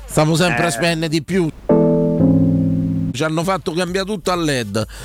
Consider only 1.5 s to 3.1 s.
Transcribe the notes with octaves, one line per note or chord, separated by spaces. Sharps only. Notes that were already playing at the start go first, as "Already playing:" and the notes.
E3 G#3 B3 E4 A4 D5
D2 G#2 E3 G#3 C4 C#4